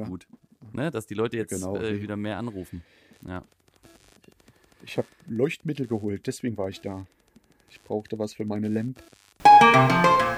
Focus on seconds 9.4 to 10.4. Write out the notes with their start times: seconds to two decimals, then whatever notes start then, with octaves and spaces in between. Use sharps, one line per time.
9.45 G#5
9.61 A#3
9.74 C3
9.90 F3
10.04 C5
10.19 A#2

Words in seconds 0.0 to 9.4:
gut. Ne? Dass die Leute jetzt Genau, äh, wieder mehr anrufen. Ja. Ich habe Leuchtmittel geholt, deswegen war ich da. Ich brauchte was für meine Lamp.